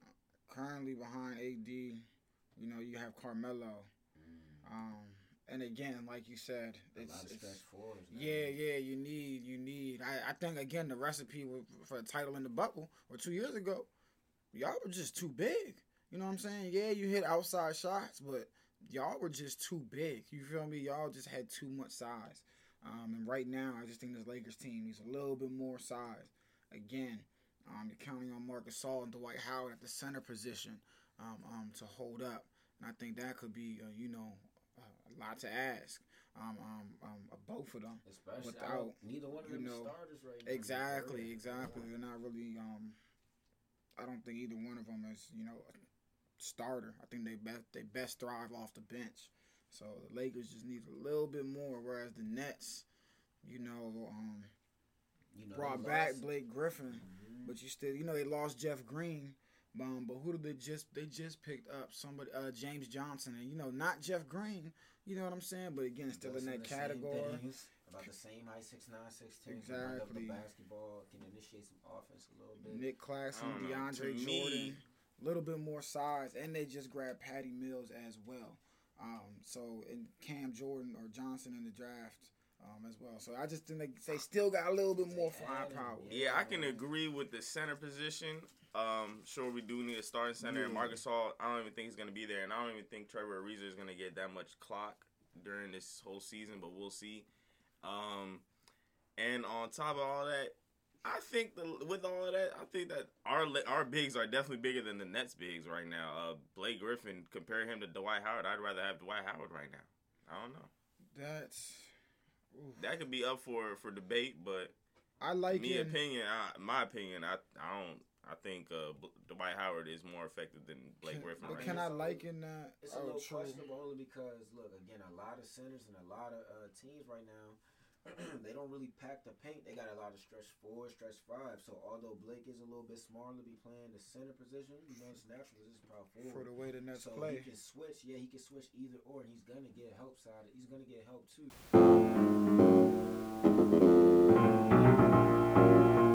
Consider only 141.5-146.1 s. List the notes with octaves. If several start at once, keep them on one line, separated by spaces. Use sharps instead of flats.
F2 A2
G#2
G#2
F#2 A2
E2 G#2
F2
E2
F#2
F2
A2
A#2
A2
B1 B2
C2 C3
A#1 A#2
A#1 A#2
A#1 F#2 A#2
A#2